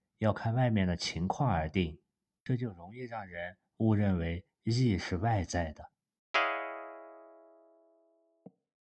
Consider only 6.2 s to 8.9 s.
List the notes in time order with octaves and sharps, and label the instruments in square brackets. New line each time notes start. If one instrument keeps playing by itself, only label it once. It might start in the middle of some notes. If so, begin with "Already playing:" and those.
[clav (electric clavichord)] E4 G#4 C#5 D#5 F5 F#5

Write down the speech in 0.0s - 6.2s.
要看外面的情况而定，这就容易让人误认为义是外在的，